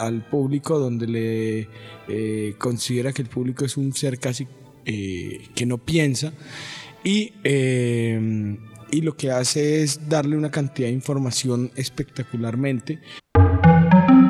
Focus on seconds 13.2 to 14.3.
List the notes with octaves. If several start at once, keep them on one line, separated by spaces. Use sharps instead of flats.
F#2
E3
F#3
C4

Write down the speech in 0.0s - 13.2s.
al, público, donde le eh, considera que el público es un ser casi que no piensa y y lo que hace es darle una cantidad de información espectacularmente